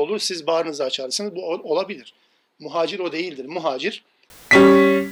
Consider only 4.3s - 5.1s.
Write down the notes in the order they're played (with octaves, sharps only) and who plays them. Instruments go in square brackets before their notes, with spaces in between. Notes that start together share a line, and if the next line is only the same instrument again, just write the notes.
[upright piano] G3 C#4 B6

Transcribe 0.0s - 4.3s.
olur, siz bağrınızı açarsınız. Bu olabilir. Muhacir o değildir. Muhacir